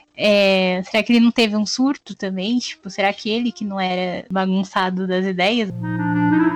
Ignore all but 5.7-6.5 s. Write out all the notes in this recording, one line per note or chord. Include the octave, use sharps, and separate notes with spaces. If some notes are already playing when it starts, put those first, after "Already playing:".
Already playing: A#2 F3
D#4
D4
D4
D#4
E4